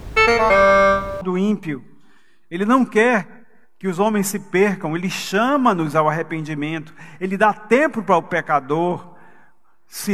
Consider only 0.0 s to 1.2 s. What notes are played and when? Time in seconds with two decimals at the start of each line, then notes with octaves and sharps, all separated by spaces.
0.17 A4
0.27 A#3
0.39 A3
0.50 G3